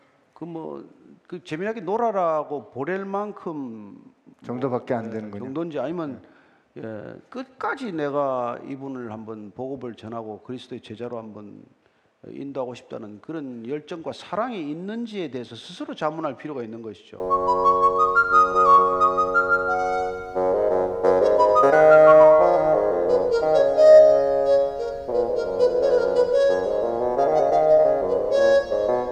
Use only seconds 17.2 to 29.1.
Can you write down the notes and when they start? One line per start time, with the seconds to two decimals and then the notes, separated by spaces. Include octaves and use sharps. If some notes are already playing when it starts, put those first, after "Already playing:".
Already playing: F#2
17.30 C#6
17.47 B5
17.64 C#6
17.81 C#6
17.98 D#6
18.15 F6
18.31 F#2 D#6
18.54 F#2 D#6
18.65 C#6
18.78 F#2
19.00 D#6
19.17 D#6
19.34 F6
19.50 F6
19.68 F#5
20.35 F#2
20.53 G#2
20.70 F#2
21.04 F#2 B4
21.21 G#2 C#5
21.38 G#2 B5
21.55 D#6
21.63 C#3
21.72 D#3 F#6
21.89 F6
22.06 C#6
22.19 B5
22.23 A#5
22.40 F3 C#5
22.57 D#3
22.75 G#2
22.91 F2
23.08 F#2 B4
23.31 A#4
23.42 D#3
23.53 C#5
23.59 C#3
23.77 D#5
24.45 C#5
24.78 A#4
25.08 B2
25.12 A#2 B4
25.29 G#2
25.35 A#4
25.46 F#2
25.58 B4
25.64 F2
25.81 F2 C#5
25.90 B4
25.97 A#4
26.03 F#2
26.15 B4
26.32 C#5
26.49 F#2
26.66 G#2
26.82 A#2
27.00 B2
27.17 C#3 F5
27.28 D#3
27.34 F#5
27.40 C#3
27.51 D#3 F5
27.68 D#5
27.79 D#3
27.85 C#3
28.03 F#2 B4
28.19 G#2
28.30 C#5
28.37 A#2
28.71 G#2
28.88 B2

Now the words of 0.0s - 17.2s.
그 뭐그 재미나게 놀아라고 보낼 만큼 정도밖에 안 예, 되는군요. 정도인지 아니면 예, 끝까지 내가 이분을 한번 복음을 전하고 그리스도의 제자로 한번 인도하고 싶다는 그런 열정과 사랑이 있는지에 대해서 스스로 자문할 필요가 있는 것이죠.